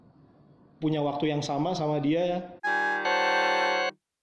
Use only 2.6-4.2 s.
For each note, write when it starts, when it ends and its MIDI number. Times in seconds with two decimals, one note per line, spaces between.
2.64 3.88 51
2.64 3.88 55
2.64 3.88 65
2.64 2.97 80
3.05 3.89 72
3.05 3.89 73
3.05 3.89 78
3.05 3.80 81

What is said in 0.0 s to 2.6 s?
punya waktu yang sama sama dia